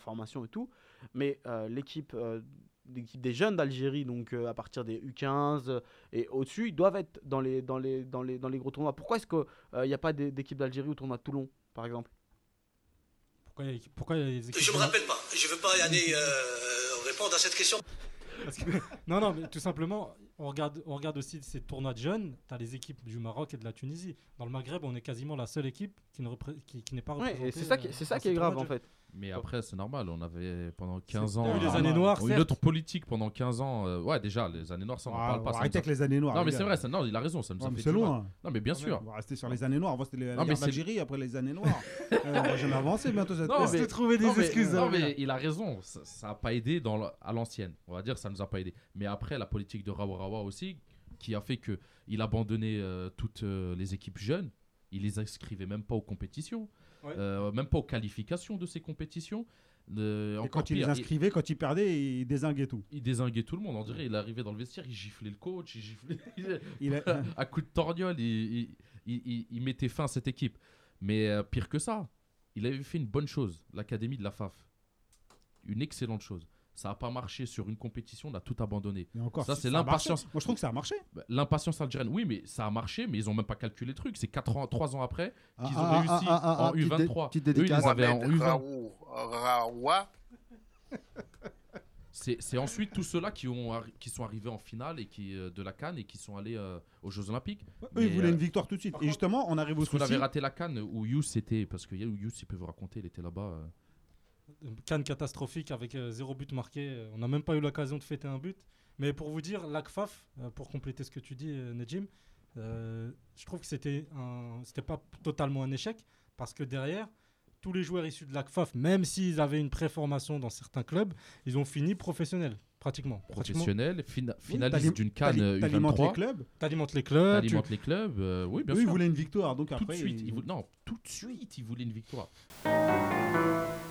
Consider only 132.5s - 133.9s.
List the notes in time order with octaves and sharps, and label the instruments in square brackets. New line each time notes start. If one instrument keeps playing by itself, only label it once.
[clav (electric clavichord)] A1 D#4
G2 F#4
A1 F4
E3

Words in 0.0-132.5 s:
formations et tout. Mais l'équipe l'équipe des jeunes d'Algérie, donc euh, à partir des U15 euh, et au-dessus, ils doivent être dans les, dans les, dans les, dans les gros tournois. Pourquoi est-ce qu'il n'y a pas d'é- d'équipe d'Algérie au tournoi de Toulon, par exemple? Pourquoi il y a- pourquoi il y a les équipes Je me de- rappelle pas. Je veux pas aller euh, répondre à cette question. Parce que- non, non, mais tout simplement, on regarde, on regarde aussi ces tournois de jeunes. Tu as les équipes du Maroc et de la Tunisie. Dans le Maghreb, on est quasiment la seule équipe qui ne repré- qui, qui n'est pas Ouais, représentée. et c'est ça, qui, euh, c'est ça qui est grave en fait. Mais après, c'est normal. On avait pendant 15 C'est- ans. Eu les euh, années noires, Une autre politique pendant 15 ans. euh, ouais, déjà, les années noires, ça, on en Ah, parle pas. on ça nous a- avec les années noires. Non, mais les c'est gars. vrai, ça- non, il a raison, ça nous a Ouais, mais fait c'est du mal. loin. Non, mais bien On sûr. va rester sur les années noires. C'était les- la Non, mais guerre c'est- d'Algérie, après les années noires. Euh, on va jamais avancer bientôt cette Non, fois. mais- trouver Non, mais, non, mais il a raison, ça, ça a pas aidé dans à l'ancienne. On va dire ça nous a pas aidé. Mais après, la politique de Rawa Rawa aussi, qui a fait que il abandonnait euh, toutes euh, les équipes jeunes. Il les inscrivait même pas aux compétitions, Ouais. euh, même pas aux qualifications de ces compétitions. Euh, Et quand il les inscrivait, quand il perdait, il désinguait tout. il, désinguait tout le monde. On dirait il arrivait dans le vestiaire, il giflait le coach, il giflait. Il a- à coup de torgnole, il, il- il- il- il mettait fin à cette équipe. Mais euh, pire que ça, il avait fait une bonne chose, l'académie de la FAF. Une excellente chose. Ça n'a pas marché sur une compétition, on a tout abandonné. Et encore, Ça, c'est l'impatience. Moi, je trouve que ça a marché. Bah, L'impatience algérienne, oui, mais ça a marché, mais ils n'ont même pas calculé le truc. C'est 4 ans, 3 ans après qu'ils ont Ah, ah, réussi ah, ah, ah, en petite dé- U23. petite Eux, ils avaient en Mohamed U20. Raoult, Raoua. C'est c'est ensuite tous ceux-là qui, ont qui sont arrivés en finale et qui, euh, de la Cannes et qui sont allés euh, aux Jeux Olympiques. Eux, Mais, ils voulaient euh, une victoire tout de suite. Et justement, on arrive au Parce qu'on souci. avait raté la Cannes où Yous était. Parce que Yous, il peut vous raconter, il était là-bas. Une Canne catastrophique avec euh, zéro but marqué. Euh, On n'a même pas eu l'occasion de fêter un but. Mais pour vous dire, l'ACFAF, euh, pour compléter ce que tu dis, euh, Nejim, euh, je trouve que c'était un, c'était pas totalement un échec parce que derrière, tous les joueurs issus de l'ACFAF, même s'ils avaient une préformation dans certains clubs, ils ont fini professionnels, pratiquement. Professionnel, fina- Oui, finaliste t'alim- d'une canne t'ali- euh, T'alimentes les U23. clubs. T'alimentes les clubs. tu- T'alimentes les clubs. euh, oui, bien ils sûr. voulaient une victoire. Donc tout après, de suite. ils- ils Non, tout de suite, ils voulaient une victoire.